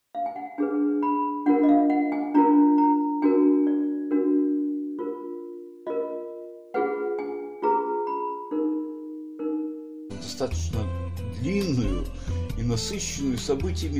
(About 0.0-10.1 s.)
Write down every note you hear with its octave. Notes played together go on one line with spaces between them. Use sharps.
F5
G#5
F#5
D4 G#4 B4 G#5
B5
D4 F4 A#4 F#5
D#5
F5
F#5
G#5
D4 F4 A#4 A#5
A#5
D4 F#4 A#4 G#5
D5
D4 F#4 A#4
F4 A#4
F4 A#4 D#5
F4 G#4 B4 F#5
G#5
F4 G#4 B4 A#5
B5
D#4 A#4
D#4 A#4